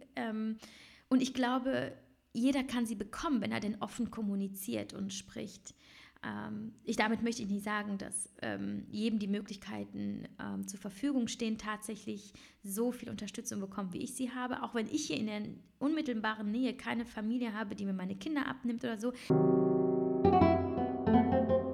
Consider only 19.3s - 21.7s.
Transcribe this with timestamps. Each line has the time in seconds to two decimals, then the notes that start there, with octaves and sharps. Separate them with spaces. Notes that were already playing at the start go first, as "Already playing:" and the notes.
Already playing: C3 D#3 F#3
20.25 G4
20.33 F#4
20.41 E4
20.77 B3
21.07 A3
21.13 B3
21.32 C4
21.49 C4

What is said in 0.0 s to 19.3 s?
Ähm, und ich glaube, jeder kann sie bekommen, wenn er denn offen kommuniziert und spricht. Ähm, ich, damit möchte ich nicht sagen, dass ähm, jedem die Möglichkeiten ähm, zur Verfügung stehen, tatsächlich so viel Unterstützung bekommen, wie ich sie habe. Auch wenn ich hier in der unmittelbaren Nähe keine Familie habe, die mir meine Kinder abnimmt oder so.